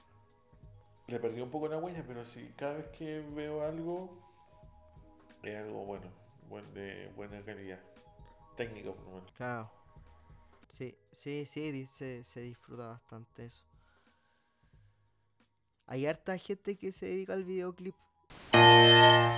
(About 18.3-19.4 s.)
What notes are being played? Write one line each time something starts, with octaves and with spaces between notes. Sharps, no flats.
A#2 D#5 A5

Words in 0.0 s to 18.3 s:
Le perdí un poco la huella, pero sí, cada vez que veo algo, es algo bueno, buen, de buena calidad. Técnico, por lo menos. Claro. Sí, sí, sí, se, se disfruta bastante eso. Hay harta gente que se dedica al videoclip.